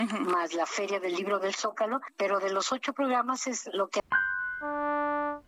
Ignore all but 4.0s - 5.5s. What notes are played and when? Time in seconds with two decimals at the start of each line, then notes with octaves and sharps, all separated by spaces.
4.12 C6 F#6 G6
4.63 D4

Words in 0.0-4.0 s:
más la feria del libro del Zócalo, pero de los ocho programas es lo que